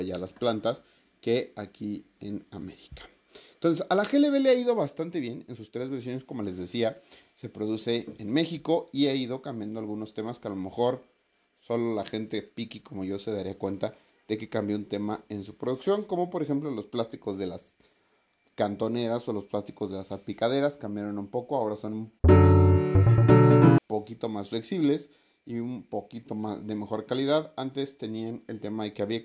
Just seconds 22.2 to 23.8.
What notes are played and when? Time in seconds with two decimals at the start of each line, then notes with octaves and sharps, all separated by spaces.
22.24 E2
22.28 F#2 D3 F#3
22.95 G2
23.06 A#2
23.18 A#2
23.28 B2 D3 F#3
23.50 D3
23.62 C#3 E3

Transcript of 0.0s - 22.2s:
allá las plantas que aquí en América. Entonces, a la GLB le ha ido bastante bien en sus tres versiones, como les decía, se produce en México y ha ido cambiando algunos temas que a lo mejor Solo la gente piqui como yo se daría cuenta de que cambió un tema en su producción, como por ejemplo los plásticos de las cantoneras o los plásticos de las salpicaderas cambiaron un poco, ahora son un